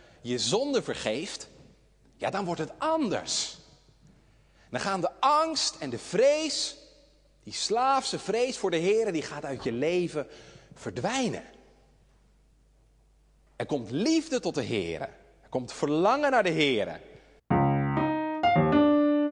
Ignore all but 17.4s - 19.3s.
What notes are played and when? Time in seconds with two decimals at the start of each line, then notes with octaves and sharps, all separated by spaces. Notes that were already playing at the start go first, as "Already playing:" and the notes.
17.50 C#2
17.97 D#4
18.43 F5
18.56 D#2
18.72 D4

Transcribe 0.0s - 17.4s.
je zonde vergeeft, ja dan wordt het anders. Dan gaan de angst en de vrees, die slaafse vrees voor de Heer, die gaat uit je leven verdwijnen. Er komt liefde tot de Heer. Er komt verlangen naar de Heer.